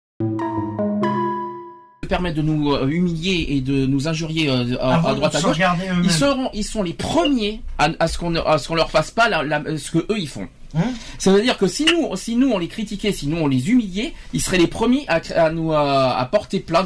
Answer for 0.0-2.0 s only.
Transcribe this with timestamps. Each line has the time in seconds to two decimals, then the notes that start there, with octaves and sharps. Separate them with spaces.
0.20 A2
0.39 E4 A#5
0.57 G#2
0.79 G#3
1.02 C3 F4 B5 G#6